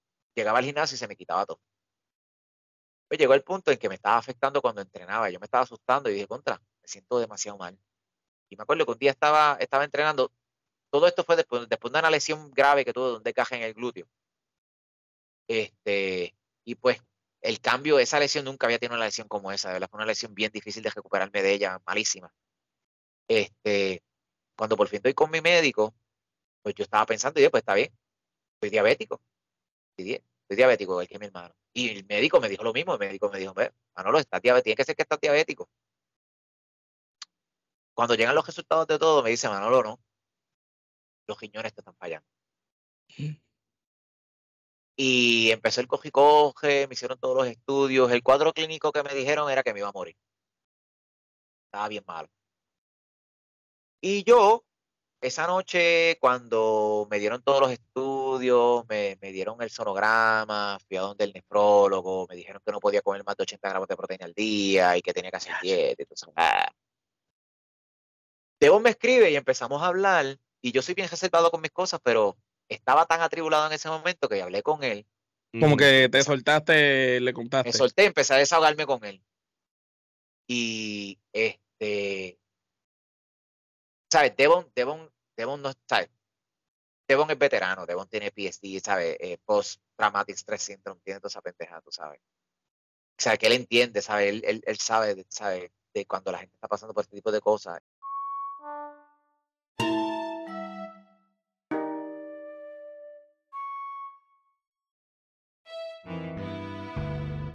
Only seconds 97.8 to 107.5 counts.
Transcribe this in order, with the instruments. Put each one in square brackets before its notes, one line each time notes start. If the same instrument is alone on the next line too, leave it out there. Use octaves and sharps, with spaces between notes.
[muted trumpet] C#6
D4
[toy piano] E4 F#4 [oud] A#4 [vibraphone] E5 A#5 [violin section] A5
[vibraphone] G3 F#5 E6 [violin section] E5
[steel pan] D#4 G4 A#4 [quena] D5
[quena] C#6
[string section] E5
F2 D#3 E3
[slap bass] G2 [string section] B3 E4
[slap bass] G1 D2